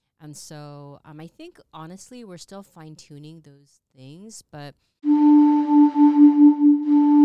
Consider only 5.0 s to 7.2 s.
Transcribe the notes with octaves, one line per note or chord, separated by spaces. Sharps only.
D4
D4